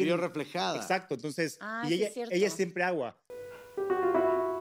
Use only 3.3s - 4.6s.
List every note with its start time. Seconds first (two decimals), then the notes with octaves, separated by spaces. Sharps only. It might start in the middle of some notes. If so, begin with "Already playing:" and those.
Already playing: B4
3.77 G4
3.90 F#4
4.03 F4
4.14 E4 F#4